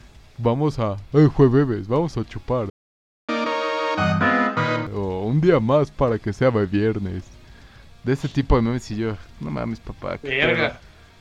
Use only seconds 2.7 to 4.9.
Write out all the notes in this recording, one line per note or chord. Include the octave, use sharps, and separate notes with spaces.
A#3 D#4 D5
D#4 A#4 C#5
E2 G2 D#5 F#5
G#3 B3 C4 F4
A#2 D#3 D#4 B4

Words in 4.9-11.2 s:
O un día más para que sea viernes. De ese tipo de memes y yo... No mames, papá. qué Verga.